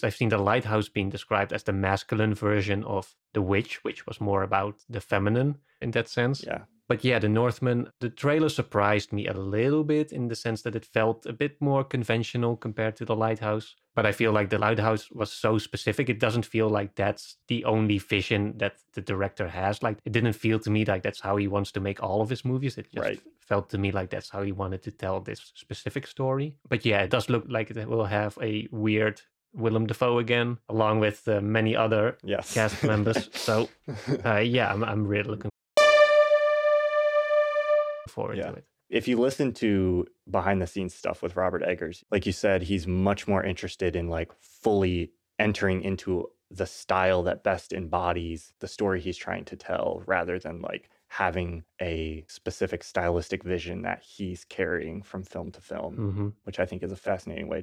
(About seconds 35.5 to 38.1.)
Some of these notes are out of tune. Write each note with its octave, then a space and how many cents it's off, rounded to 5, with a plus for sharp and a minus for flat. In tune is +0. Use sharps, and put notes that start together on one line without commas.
D5 +15